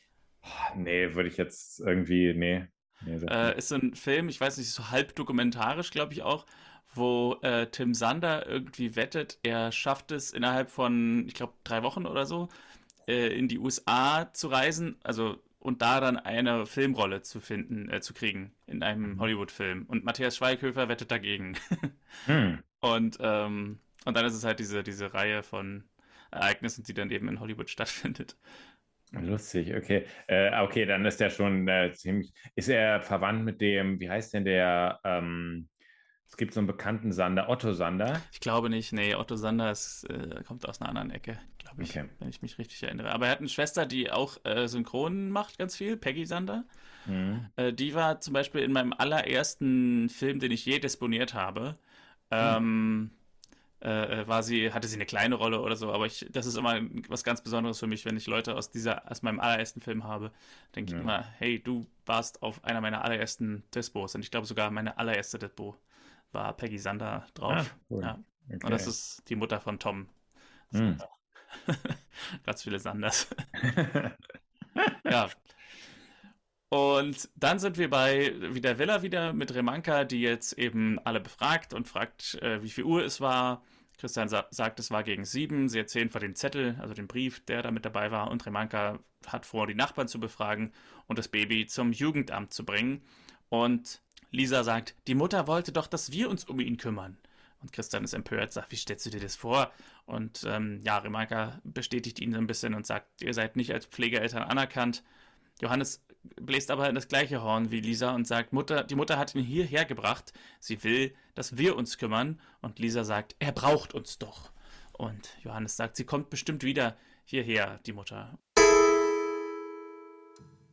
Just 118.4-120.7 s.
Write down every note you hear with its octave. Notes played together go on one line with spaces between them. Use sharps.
E4 G#4 A4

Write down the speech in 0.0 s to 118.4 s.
Nee, würde ich jetzt irgendwie, nee. nee äh, ist so ein Film, ich weiß nicht, so halb dokumentarisch, glaube ich auch, wo äh, Tim Sander irgendwie wettet, er schafft es innerhalb von, ich glaube, drei Wochen oder so, äh, in die USA zu reisen, also und da dann eine Filmrolle zu finden, äh, zu kriegen in einem mhm. Hollywood-Film. Und Matthias Schweighöfer wettet dagegen. hm. Und ähm, und dann ist es halt diese diese Reihe von Ereignissen, die dann eben in Hollywood stattfindet. Lustig, okay. Äh, okay, dann ist er schon äh, ziemlich. Ist er verwandt mit dem, wie heißt denn der, ähm, es gibt so einen bekannten Sander, Otto Sander. Ich glaube nicht, nee, Otto Sander ist, äh, kommt aus einer anderen Ecke, glaube ich, okay. wenn ich mich richtig erinnere. Aber er hat eine Schwester, die auch äh, Synchron macht ganz viel, Peggy Sander. Mhm. Äh, die war zum Beispiel in meinem allerersten Film, den ich je disponiert habe. Ähm, äh, äh, war sie, hatte sie eine kleine Rolle oder so, aber ich, das ist immer was ganz Besonderes für mich, wenn ich Leute aus dieser, aus meinem allerersten Film habe, denke ja. ich immer, hey, du warst auf einer meiner allerersten Dispos und ich glaube sogar meine allererste Dispo war Peggy Sander drauf. Ah, cool. ja. okay. Und das ist die Mutter von Tom. Hm. Ganz viele Sanders. ja. Und dann sind wir bei wieder Villa wieder mit Remanka, die jetzt eben alle befragt und fragt, äh, wie viel Uhr es war. Christian sa sagt, es war gegen sieben. Sie erzählen von dem Zettel, also dem Brief, der da mit dabei war. Und Remanka hat vor, die Nachbarn zu befragen und das Baby zum Jugendamt zu bringen. Und Lisa sagt, die Mutter wollte doch, dass wir uns um ihn kümmern. Und Christian ist empört, sagt, wie stellst du dir das vor? Und ähm, ja, Remarka bestätigt ihn so ein bisschen und sagt, ihr seid nicht als Pflegeeltern anerkannt. Johannes bläst aber in das gleiche Horn wie Lisa und sagt, Mutter, die Mutter hat ihn hierher gebracht. Sie will, dass wir uns kümmern. Und Lisa sagt, er braucht uns doch. Und Johannes sagt, sie kommt bestimmt wieder hierher, die Mutter.